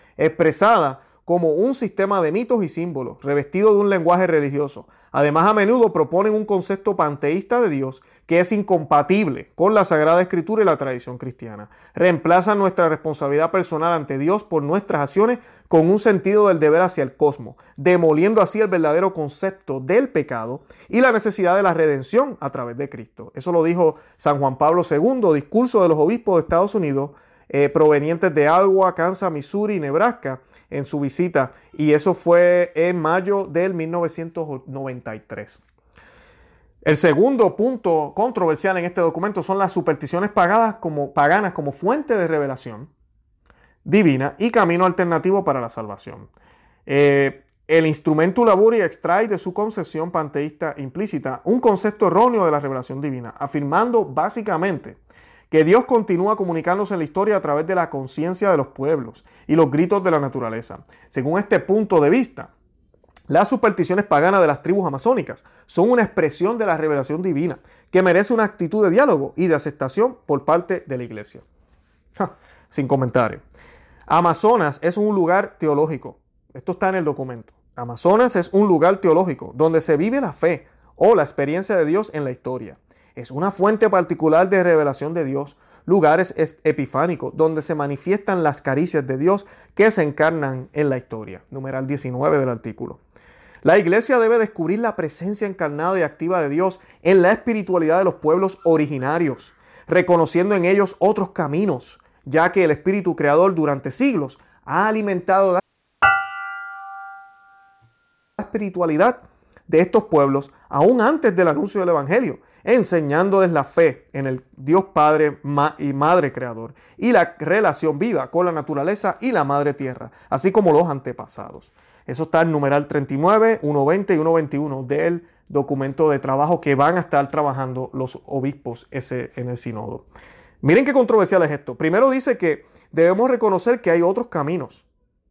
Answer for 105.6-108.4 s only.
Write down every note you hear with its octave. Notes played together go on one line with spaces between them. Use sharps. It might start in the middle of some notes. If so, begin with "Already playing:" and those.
G5 D6 F6 F#6 B6 E7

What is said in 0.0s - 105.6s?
expresada como un sistema de mitos y símbolos, revestido de un lenguaje religioso. Además, a menudo proponen un concepto panteísta de Dios que es incompatible con la Sagrada Escritura y la tradición cristiana. Reemplazan nuestra responsabilidad personal ante Dios por nuestras acciones con un sentido del deber hacia el cosmos, demoliendo así el verdadero concepto del pecado y la necesidad de la redención a través de Cristo. Eso lo dijo San Juan Pablo II, discurso de los obispos de Estados Unidos, eh, provenientes de Iowa, Kansas, Missouri y Nebraska en su visita. Y eso fue en mayo del 1993. El segundo punto controversial en este documento son las supersticiones pagadas como, paganas como fuente de revelación divina y camino alternativo para la salvación. Eh, el instrumento laboria extrae de su concepción panteísta implícita un concepto erróneo de la revelación divina, afirmando básicamente que Dios continúa comunicándose en la historia a través de la conciencia de los pueblos y los gritos de la naturaleza. Según este punto de vista, las supersticiones paganas de las tribus amazónicas son una expresión de la revelación divina que merece una actitud de diálogo y de aceptación por parte de la iglesia. Sin comentario. Amazonas es un lugar teológico. Esto está en el documento. Amazonas es un lugar teológico donde se vive la fe o la experiencia de Dios en la historia es una fuente particular de revelación de Dios, lugares epifánicos donde se manifiestan las caricias de Dios que se encarnan en la historia. Numeral 19 del artículo. La iglesia debe descubrir la presencia encarnada y activa de Dios en la espiritualidad de los pueblos originarios, reconociendo en ellos otros caminos, ya que el espíritu creador durante siglos ha alimentado la